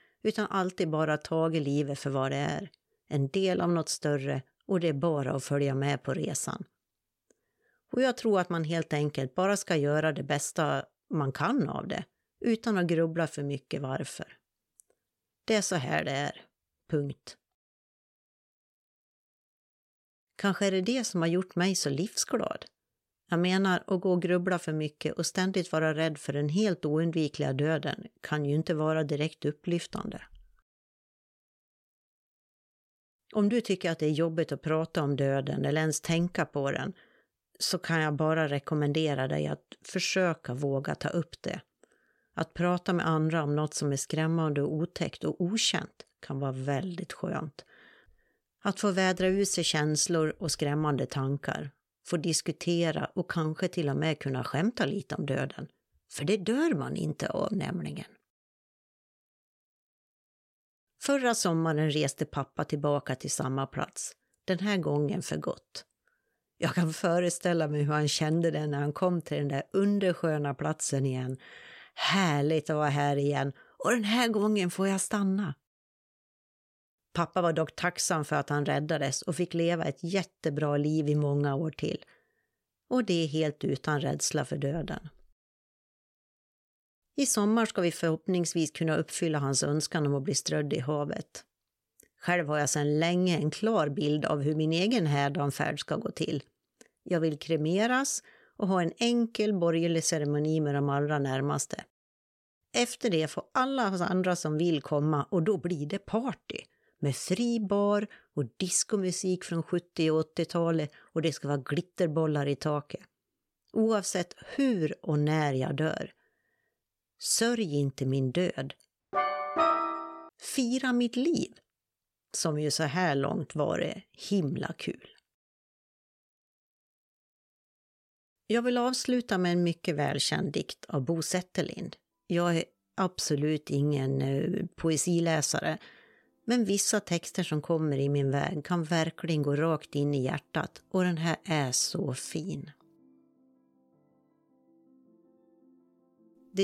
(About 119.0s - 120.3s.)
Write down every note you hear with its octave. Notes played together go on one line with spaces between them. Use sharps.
G4 D5 F#5 C6
E4 G4 D#5 E5 A#5 D#6